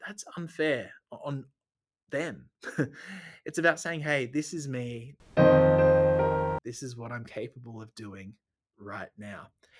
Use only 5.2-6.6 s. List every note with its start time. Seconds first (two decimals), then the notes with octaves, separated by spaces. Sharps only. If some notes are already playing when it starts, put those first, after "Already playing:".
5.37 F2 D#3 C5 D#5
5.78 C5
6.19 A#4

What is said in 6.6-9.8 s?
This is what I'm capable of doing right now.